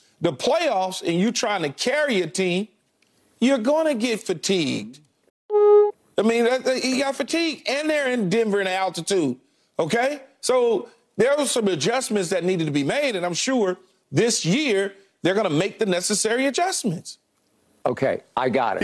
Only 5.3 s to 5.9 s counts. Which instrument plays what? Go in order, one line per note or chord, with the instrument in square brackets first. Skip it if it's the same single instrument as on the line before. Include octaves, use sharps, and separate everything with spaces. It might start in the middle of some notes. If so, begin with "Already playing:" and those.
[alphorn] G#4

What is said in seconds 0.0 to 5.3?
the playoffs and you're trying to carry a team, you're going to get fatigued.